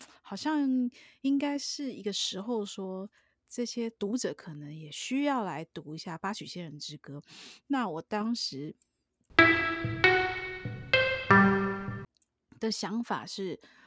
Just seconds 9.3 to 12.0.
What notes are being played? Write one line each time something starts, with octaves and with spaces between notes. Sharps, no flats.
E4
F#4
C5
G3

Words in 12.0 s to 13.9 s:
的想法是，